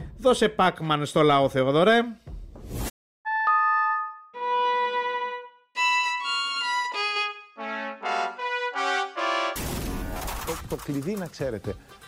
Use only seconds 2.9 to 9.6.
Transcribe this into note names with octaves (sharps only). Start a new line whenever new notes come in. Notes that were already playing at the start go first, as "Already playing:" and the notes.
A5
D#6
B4 B5
B5 E6
C#6 F6
B5
G#4
A3 C#4
G3 G#3 B3 F#4 A4 F5
B4
C#4 G4 F#5
E4 F4 G4 C#5 D5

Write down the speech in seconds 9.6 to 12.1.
Το, το κλειδί να ξέρετε.